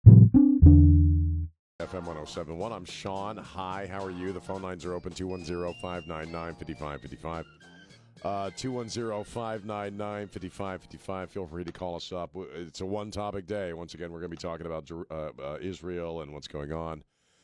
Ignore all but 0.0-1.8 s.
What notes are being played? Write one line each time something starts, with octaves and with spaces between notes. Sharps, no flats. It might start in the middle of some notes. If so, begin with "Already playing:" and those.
A2 C3 F3 G3
C4 D4
E2 D3 D4